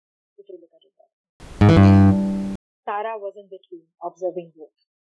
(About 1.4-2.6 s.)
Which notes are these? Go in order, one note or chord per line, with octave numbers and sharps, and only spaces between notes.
G#2
E3
G2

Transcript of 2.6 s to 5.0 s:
Tara was in between, observing both.